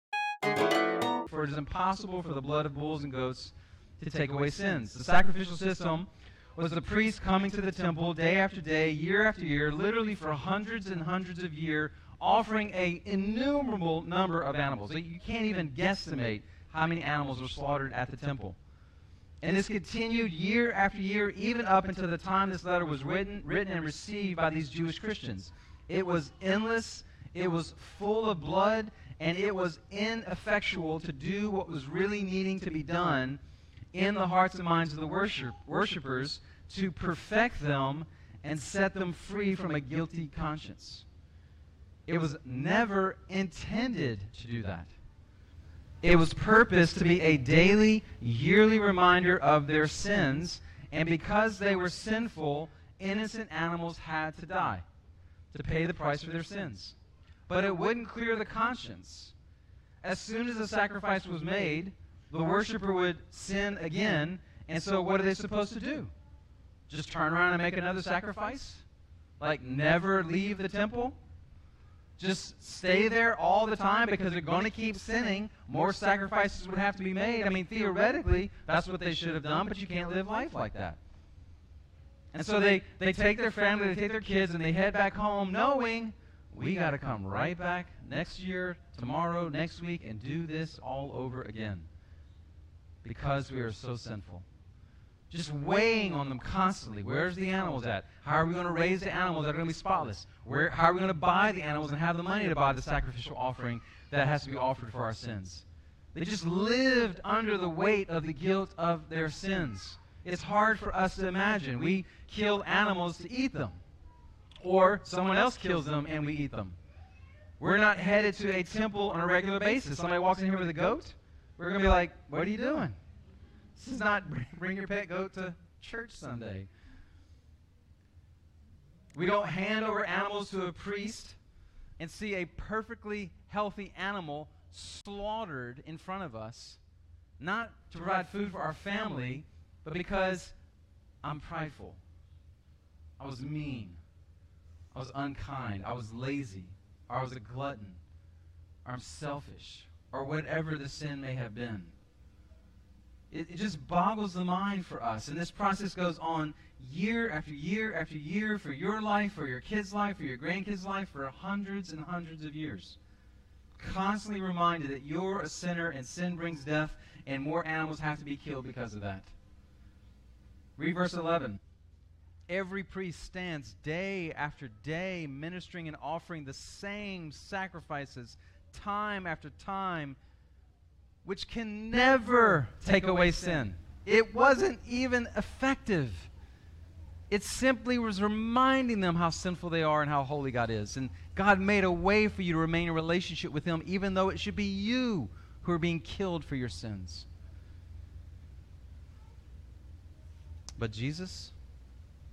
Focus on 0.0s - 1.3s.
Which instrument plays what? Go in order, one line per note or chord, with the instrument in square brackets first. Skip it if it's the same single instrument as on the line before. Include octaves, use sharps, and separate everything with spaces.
[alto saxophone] G#5
[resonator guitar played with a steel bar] D3 G#3 G#4 [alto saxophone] F#5 [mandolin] C6
[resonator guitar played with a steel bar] E3 A3 G#4 [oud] F3 C#4 E4
[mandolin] A3 F#4 [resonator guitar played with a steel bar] B4 D5
[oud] B3 [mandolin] A#5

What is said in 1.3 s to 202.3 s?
For it is impossible for the blood of bulls and goats to take away sins. The sacrificial system was the priest coming to the temple day after day, year after year, literally for hundreds and hundreds of years, offering an innumerable number of animals. You can't even guesstimate how many animals were slaughtered at the temple. And this continued year after year, even up until the time this letter was written, written and received by these Jewish Christians. It was endless, it was full of blood, and it was ineffectual to do what was really needing to be done in the hearts and minds of the worship, worshipers to perfect them and set them free from a guilty conscience. It was never intended to do that. It was purposed to be a daily, yearly reminder of their sins, and because they were sinful, innocent animals had to die to pay the price for their sins. But it wouldn't clear the conscience. As soon as the sacrifice was made, the worshiper would sin again, and so what are they supposed to do? Just turn around and make another sacrifice? Like never leave the temple? Just stay there all the time because they're going to keep sinning, more sacrifices would have to be made. I mean, theoretically, that's what they should have done, but you can't live life like that. And so they, they take their family, they take their kids, and they head back home knowing we got to come right back next year, tomorrow, next week, and do this all over again because we are so sinful just weighing on them constantly. Where's the animals at? How are we going to raise the animals that are going to be spotless? Where, how are we going to buy the animals and have the money to buy the sacrificial offering that has to be offered for our sins? They just lived under the weight of the guilt of their sins. It's hard for us to imagine. We kill animals to eat them, or someone else kills them and we eat them. We're not headed to a temple on a regular basis. Somebody walks in here with a goat, we're going to be like, What are you doing? This is not bring your pet goat to church Sunday. We don't hand over animals to a priest and see a perfectly healthy animal slaughtered in front of us, not to provide food for our family, but because I'm prideful. I was mean. I was unkind. I was lazy. Or I was a glutton. Or I'm selfish. Or whatever the sin may have been. It, it just boggles the mind for us. And this process goes on year after year after year for your life, for your kids' life, for your grandkids' life, for hundreds and hundreds of years. Constantly reminded that you're a sinner and sin brings death, and more animals have to be killed because of that. Read verse 11. Every priest stands day after day ministering and offering the same sacrifices time after time which can never take away sin. It wasn't even effective. It simply was reminding them how sinful they are and how holy God is. And God made a way for you to remain in relationship with Him, even though it should be you who are being killed for your sins. But Jesus,